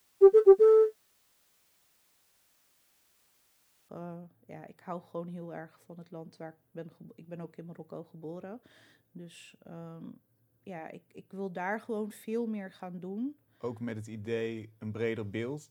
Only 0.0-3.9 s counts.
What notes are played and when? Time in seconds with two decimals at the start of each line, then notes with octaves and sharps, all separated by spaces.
0.21 G4
0.33 A4
0.46 G4
0.59 A4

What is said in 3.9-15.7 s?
eh, ja, ik hou gewoon heel erg van het land waar ik ben Ik ben ook in Marokko geboren. Dus ehm, ja, ik, ik wil daar gewoon veel meer gaan doen. Ook met het idee een breder beeld